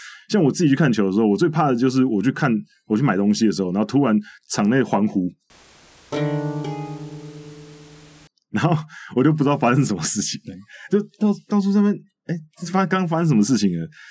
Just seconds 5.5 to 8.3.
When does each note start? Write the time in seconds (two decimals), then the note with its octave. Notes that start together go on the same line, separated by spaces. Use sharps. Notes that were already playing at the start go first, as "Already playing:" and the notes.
6.12 D3 D#3 D4
6.64 G#4